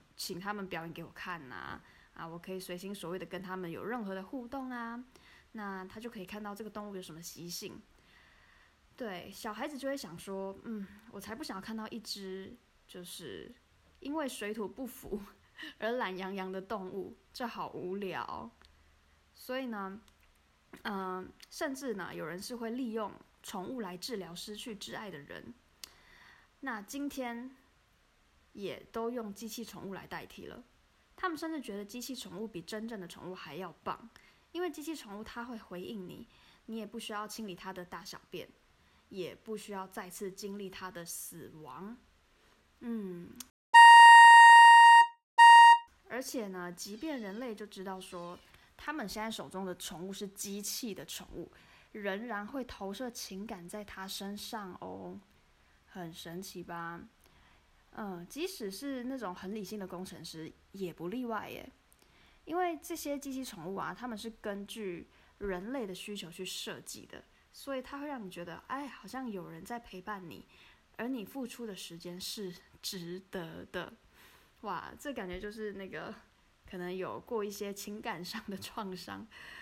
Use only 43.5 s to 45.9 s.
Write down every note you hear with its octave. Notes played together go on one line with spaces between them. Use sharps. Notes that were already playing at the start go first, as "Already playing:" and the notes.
A#5
A#5